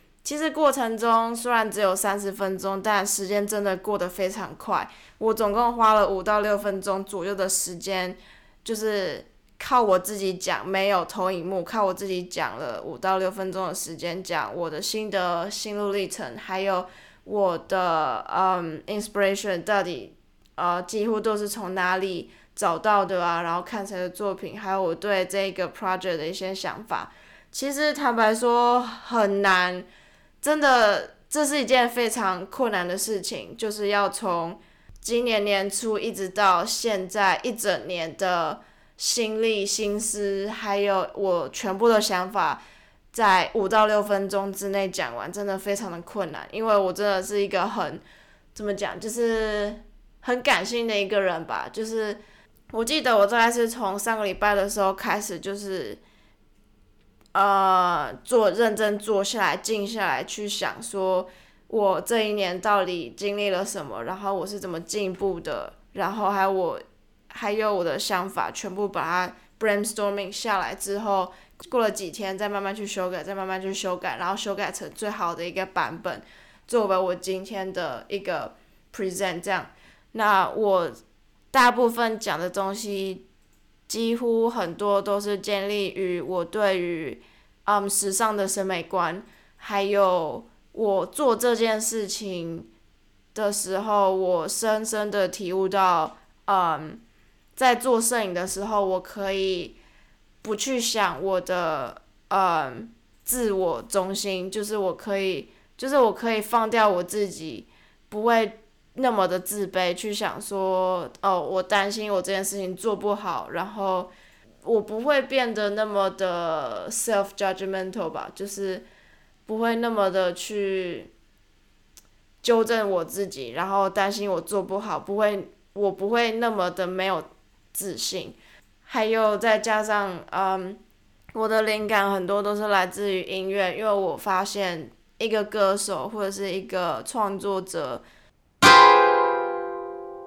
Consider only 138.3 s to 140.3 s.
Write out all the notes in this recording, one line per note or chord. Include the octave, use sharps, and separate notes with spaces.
F4 G4 G#4 B4 C5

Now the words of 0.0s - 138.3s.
其实过程中虽然只有三十分钟，但时间真的过得非常快。我总共花了五到六分钟左右的时间，就是。靠我自己讲，没有投影幕，靠我自己讲了五到六分钟的时间，讲我的心得、心路历程，还有 我的嗯 inspiration 到底 呃几乎都是从哪里找到的啊？然后看谁的作品，还有我对这个 project 的一些想法。其实坦白说很难，真的这是一件非常困难的事情，就是要从今年年初一直到现在一整年的。心力、心思，还有我全部的想法，在五到六分钟之内讲完，真的非常的困难。因为我真的是一个很怎么讲，就是很感性的一个人吧。就是我记得我大概是从上个礼拜的时候开始，就是呃做认真坐下来，静下来去想说。我这一年到底经历了什么？然后我是怎么进步的？然后还有我，还有我的想法，全部把它 brainstorming 下来之后，过了几天再慢慢去修改，再慢慢去修改，然后修改成最好的一个版本，作为我今天的一个 present。这样，那我大部分讲的东西，几乎很多都是建立于我对于嗯时尚的审美观，还有。我做这件事情的时候，我深深的体悟到，嗯，在做摄影的时候，我可以不去想我的，嗯，自我中心，就是我可以，就是我可以放掉我自己，不会那么的自卑，去想说，哦，我担心我这件事情做不好，然后 我不会变得那么的 self judgmental 吧，就是。不会那么的去纠正我自己，然后担心我做不好，不会，我不会那么的没有自信。还有再加上，嗯，我的灵感很多都是来自于音乐，因为我发现一个歌手或者是一个创作者